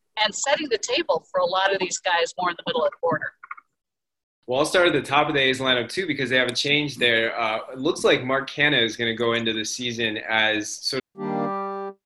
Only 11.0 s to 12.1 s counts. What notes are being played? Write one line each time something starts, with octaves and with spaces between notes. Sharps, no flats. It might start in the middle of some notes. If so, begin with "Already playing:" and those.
D#3 G3 A#3 D4 G4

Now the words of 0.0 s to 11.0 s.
and setting the table for a lot of these guys more in the middle of the order. Well, I'll start at the top of the A's lineup too because they have a change there. Uh, it looks like Mark Canha is going to go into the season as sort